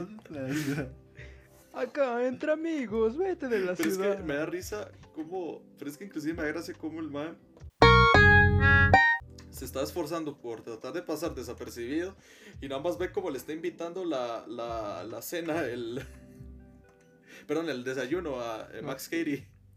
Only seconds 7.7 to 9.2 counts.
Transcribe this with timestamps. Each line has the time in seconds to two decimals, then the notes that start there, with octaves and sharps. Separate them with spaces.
7.82 B1 A#4 C#6
8.14 F1 G2 G#4 G#5
8.60 C#4
8.94 G5 A#5